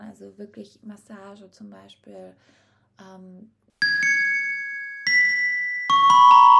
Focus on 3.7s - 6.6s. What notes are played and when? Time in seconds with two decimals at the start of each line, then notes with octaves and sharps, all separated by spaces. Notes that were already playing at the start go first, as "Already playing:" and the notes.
3.82 G#6
4.03 C#7
5.07 B6
5.90 C#6
6.10 B5
6.31 A#5